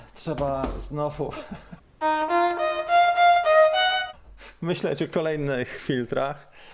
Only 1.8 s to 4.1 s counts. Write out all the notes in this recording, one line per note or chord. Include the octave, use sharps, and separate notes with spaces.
D#4
F4
D#5
F5
F5
D#5
F#5